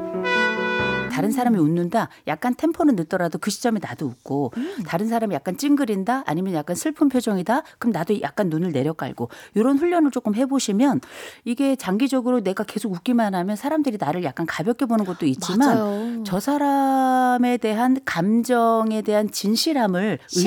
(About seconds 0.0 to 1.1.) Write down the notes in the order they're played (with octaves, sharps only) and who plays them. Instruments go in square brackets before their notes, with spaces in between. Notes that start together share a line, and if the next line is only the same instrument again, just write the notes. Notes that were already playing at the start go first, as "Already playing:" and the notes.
Already playing: [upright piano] F#3 E4
F#3
[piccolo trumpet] B4
[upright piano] A3
[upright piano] F#3 [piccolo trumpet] B4
[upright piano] C2